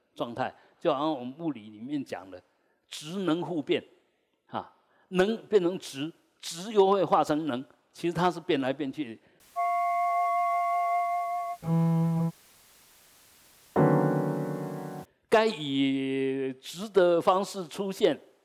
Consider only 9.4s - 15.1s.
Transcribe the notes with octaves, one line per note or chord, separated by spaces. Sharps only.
F5 C#6
E3
D3 D#3 F#3 A#3 B3 C#4